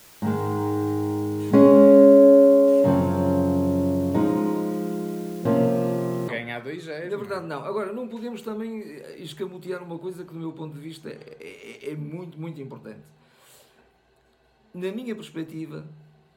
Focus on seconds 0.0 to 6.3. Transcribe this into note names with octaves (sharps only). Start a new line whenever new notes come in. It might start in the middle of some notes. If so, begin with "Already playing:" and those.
G#2 D#3 G#3
G#3 C#4 G#4 D#5
F#2 C#3 F3 C4
F3 G#3 D#4
C3 F3 A#3 C#4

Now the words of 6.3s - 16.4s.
Ganhar 2 é. Na verdade não. Agora, não podemos também escamotear uma coisa que, do meu ponto de vista, é, é, é muito, muito importante. Na minha perspectiva,